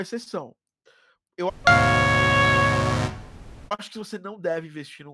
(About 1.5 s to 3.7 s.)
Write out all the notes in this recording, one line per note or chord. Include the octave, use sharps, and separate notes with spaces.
D2 G#2 B2 C#5 F5